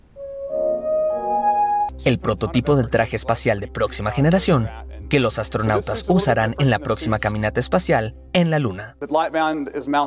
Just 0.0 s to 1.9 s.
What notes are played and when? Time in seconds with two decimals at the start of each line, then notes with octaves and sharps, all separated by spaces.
0.17 C#5
0.48 F2 C#3 F3 A#3 D#5
0.79 D#5
1.09 B2 F#3 A#3 G#5
1.39 G#5